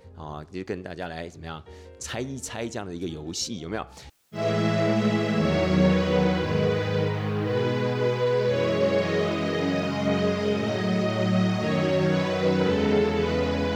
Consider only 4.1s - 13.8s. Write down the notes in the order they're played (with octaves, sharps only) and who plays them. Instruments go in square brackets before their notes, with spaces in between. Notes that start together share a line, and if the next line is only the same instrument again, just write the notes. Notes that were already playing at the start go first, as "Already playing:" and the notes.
[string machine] A2 E3 G#3 E5
E5
E2 D#3 F#3 C#5
B4
G#2 D#3 G#3 B4
B2 G#3 B4
B4
F#2 E3 G#3 C#5
D#5
F#2 C#3 G#3
A2 F#3 D#5
F#2 D#3 F#3 C#5
B4
E2 C#3 G#3 A4
B4